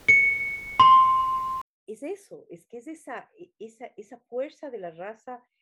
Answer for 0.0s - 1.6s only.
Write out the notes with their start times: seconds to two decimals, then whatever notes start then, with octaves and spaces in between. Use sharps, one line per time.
0.09 C#7
0.80 C6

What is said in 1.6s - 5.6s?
es eso, es que es esa, e, esa, esa fuerza de la raza,